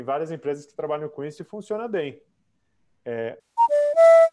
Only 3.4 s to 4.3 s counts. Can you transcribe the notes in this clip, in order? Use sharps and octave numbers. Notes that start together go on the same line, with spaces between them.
A#5
D5
E5